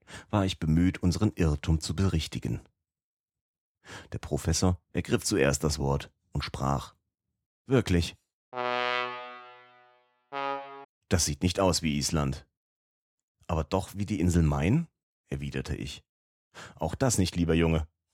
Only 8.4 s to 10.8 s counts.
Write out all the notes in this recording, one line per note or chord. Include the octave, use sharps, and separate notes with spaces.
B2
C#3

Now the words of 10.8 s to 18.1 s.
das sieht nicht aus wie Island. Aber doch wie die Insel Main? erwiderte ich. Auch das nicht, lieber Junge.